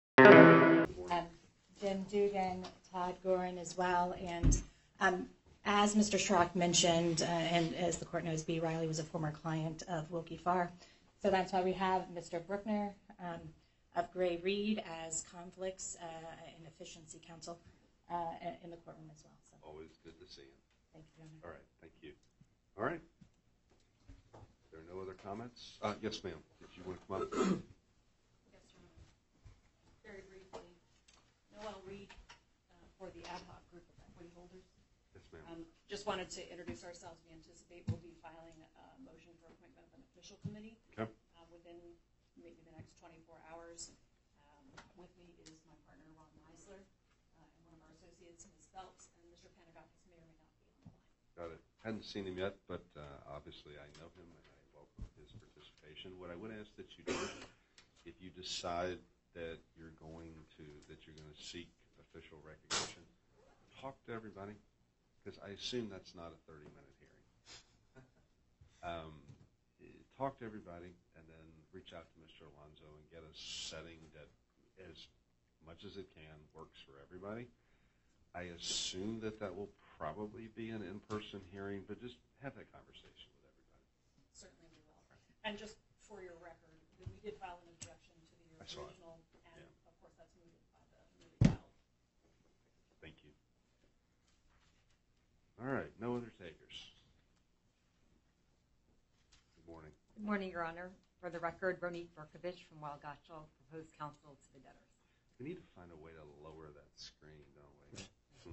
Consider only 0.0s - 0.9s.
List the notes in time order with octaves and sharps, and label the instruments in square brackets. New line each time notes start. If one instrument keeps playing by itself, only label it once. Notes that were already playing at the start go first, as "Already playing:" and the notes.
[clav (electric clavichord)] C3
G#3
E3